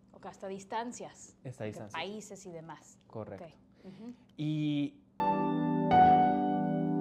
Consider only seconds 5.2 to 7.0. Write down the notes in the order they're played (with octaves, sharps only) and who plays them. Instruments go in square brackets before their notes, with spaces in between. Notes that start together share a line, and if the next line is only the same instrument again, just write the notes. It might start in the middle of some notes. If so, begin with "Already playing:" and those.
Already playing: [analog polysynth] E3 G3 B3 D4 [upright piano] A5
[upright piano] F#5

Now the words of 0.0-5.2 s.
Ok, hasta distancias. Esta de distancia. Países y demás. Correcto. Ok, ujú, Y